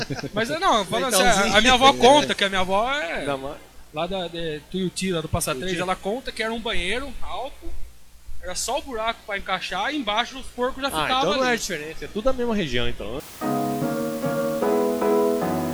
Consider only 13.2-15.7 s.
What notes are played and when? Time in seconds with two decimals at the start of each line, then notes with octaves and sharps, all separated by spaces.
13.41 C#3 G#3 B3 D#4
13.81 D#3 A#3 C#4
14.22 D#3 A#3 C#4
14.61 G#3 B3 E4 G#4 B4
15.01 G#3 B3 E4 G#4 B4
15.41 F#2 E3 B3 D#4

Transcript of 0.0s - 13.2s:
Mas não, falando assim, a minha avó conta que a minha avó é Não, lá da de Tuiuti, lá do Passa Três, ela conta que era um banheiro alto, era só o buraco pra encaixar e embaixo os porcos já Ah, ficavam então não é ali. diferente, é tudo da mesma região, então.